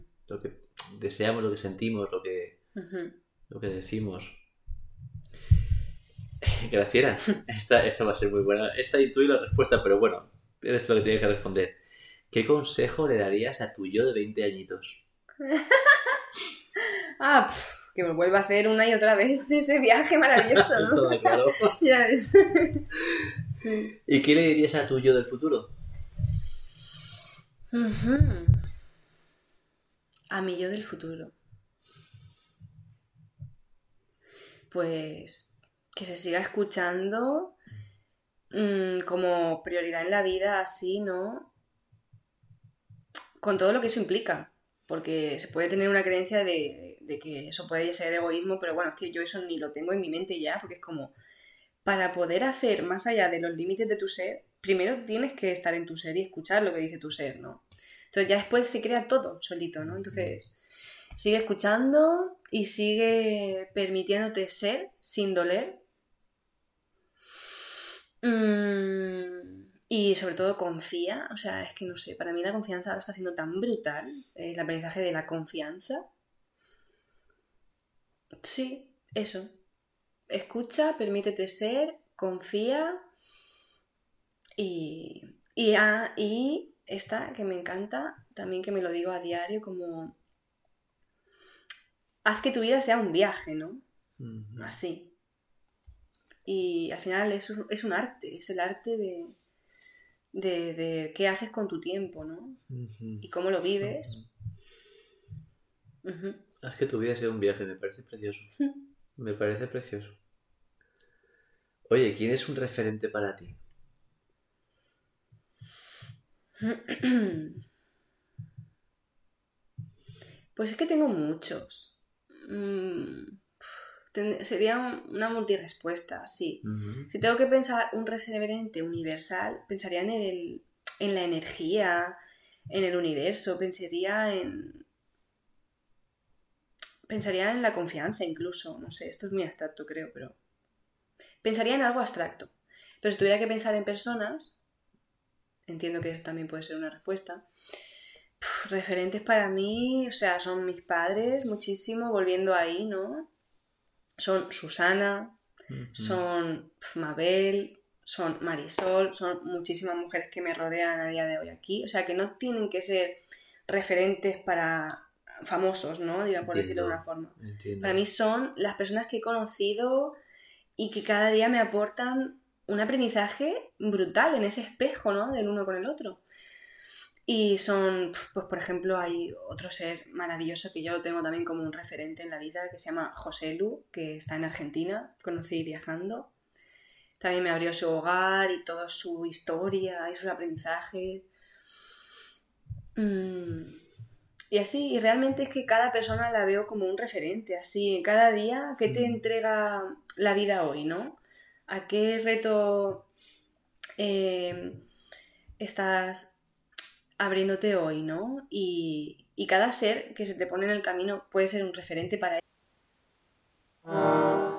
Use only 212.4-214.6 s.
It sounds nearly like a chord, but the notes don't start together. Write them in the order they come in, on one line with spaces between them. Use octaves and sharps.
E3 G3 D#3 A#2